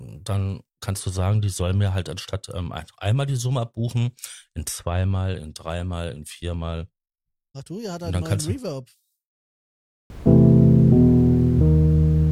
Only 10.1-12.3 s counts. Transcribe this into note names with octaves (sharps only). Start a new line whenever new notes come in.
E2 C3 E3 A3
E2 B2
D#2 D#3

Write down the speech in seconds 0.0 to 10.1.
dann kannst du sagen, die soll mir halt anstatt ähm, einmal die Summe abbuchen, in zweimal, in dreimal, in viermal. Arturia hat einen neuen Reverb.